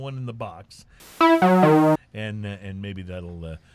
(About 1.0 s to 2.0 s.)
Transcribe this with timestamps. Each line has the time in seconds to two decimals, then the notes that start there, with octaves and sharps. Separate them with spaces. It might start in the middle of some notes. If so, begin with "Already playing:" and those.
1.21 E4
1.42 F#3
1.63 D#3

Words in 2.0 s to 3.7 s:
and uh, and maybe that'll uh,